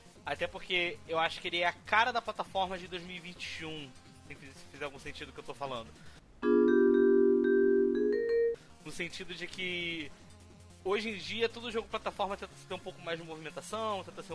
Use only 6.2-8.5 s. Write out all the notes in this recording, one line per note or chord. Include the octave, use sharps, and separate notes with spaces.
B3 D4 F4 G#4
G4
G4
G4
G#4
A#4
A#4